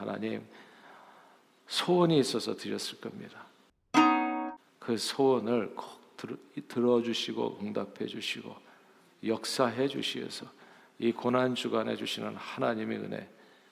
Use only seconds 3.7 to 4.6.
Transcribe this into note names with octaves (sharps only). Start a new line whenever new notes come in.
B3 C#4 D#4 A#5